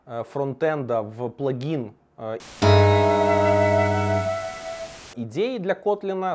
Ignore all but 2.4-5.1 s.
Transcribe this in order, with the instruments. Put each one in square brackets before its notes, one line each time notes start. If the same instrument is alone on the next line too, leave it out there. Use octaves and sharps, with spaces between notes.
[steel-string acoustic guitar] G2 G#3 D#4 [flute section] E5 F#5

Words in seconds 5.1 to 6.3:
идеи для Kotlin,